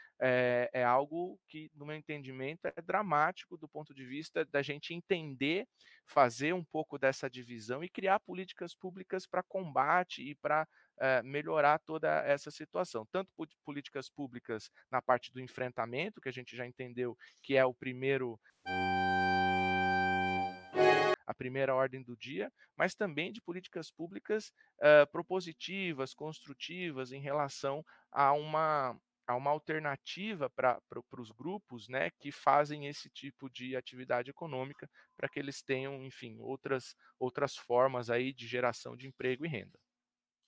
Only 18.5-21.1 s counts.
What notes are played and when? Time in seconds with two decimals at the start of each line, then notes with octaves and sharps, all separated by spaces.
18.66 F#2 G5 G6
20.75 A2 D3 D#3 F#4 G#4 D#5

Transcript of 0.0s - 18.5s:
é, é, algo que, no meu entendimento, é dramático do ponto de vista da gente entender, fazer um pouco dessa divisão e criar políticas públicas para combate e para uh, melhorar toda essa situação. Tanto políticas públicas na parte do enfrentamento, que a gente já entendeu que é o primeiro,